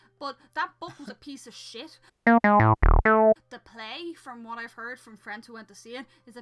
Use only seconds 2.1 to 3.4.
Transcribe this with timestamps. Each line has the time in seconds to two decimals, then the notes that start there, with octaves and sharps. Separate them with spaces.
2.27 A#3
2.44 G#3
2.60 A2
2.82 D#1
3.05 A3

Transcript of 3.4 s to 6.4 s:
The play, from what I've heard from friends who went to see it, is a